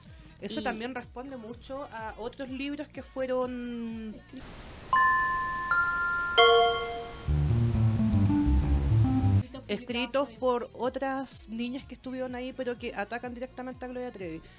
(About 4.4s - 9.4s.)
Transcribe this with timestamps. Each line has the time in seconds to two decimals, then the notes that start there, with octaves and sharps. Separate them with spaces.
4.93 C6 A6
5.71 F6
6.38 A#4 F5 C#6
7.28 D2
7.50 A#2
7.74 A2
7.99 A3
8.13 G2
8.29 D4
8.46 C2
8.62 C#2
8.90 A2
9.04 C4
9.22 G2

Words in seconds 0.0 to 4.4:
Eso Y- también responde mucho a otros libros que fueron